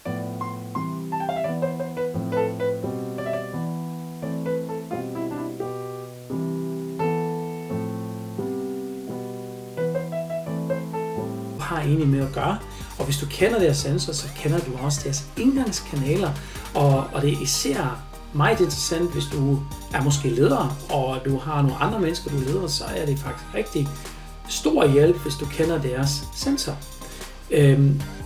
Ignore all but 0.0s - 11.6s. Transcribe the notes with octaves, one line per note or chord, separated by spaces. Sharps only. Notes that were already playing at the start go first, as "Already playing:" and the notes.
A2 F3 B3 D5
C6
C3 E3 G3 C6
A5
G5
F5
E5
E3 B3 D5
C5
C5
B4
A2 F3 C4
B4
A4
B4
B2 G3 C4
D5
E5
D5
E3 B3
E3 A3 C4 D5
B4
A4
B2 G3 C4 F4
E4
D4
E4
B2 B3 G4
C3 E3 G3
E3 B3 A4
A2 F3 A3 C4
C3 G3 B3
B2 G3 B3
E3 B3 B4
C5
E5
E5
E3 A3 C4 D5
C5
A4
A2 G3 C4